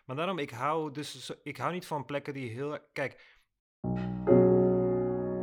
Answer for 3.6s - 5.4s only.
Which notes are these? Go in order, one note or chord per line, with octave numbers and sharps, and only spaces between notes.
B1
B2 F#3 C#4 G#4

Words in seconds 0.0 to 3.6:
Maar daarom, ik hou dus, ik hou niet van plekken die heel, kijk,